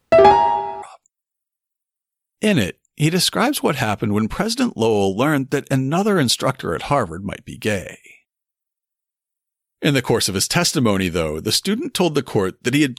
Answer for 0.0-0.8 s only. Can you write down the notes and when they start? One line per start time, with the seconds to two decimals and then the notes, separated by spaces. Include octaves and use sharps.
0.12 E5
0.18 G4
0.25 G#5
0.31 A#5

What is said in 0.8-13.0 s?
up. In it, he describes what happened when President Lowell learned that another instructor at Harvard might be gay. In the course of his testimony, though, the student told the court that he had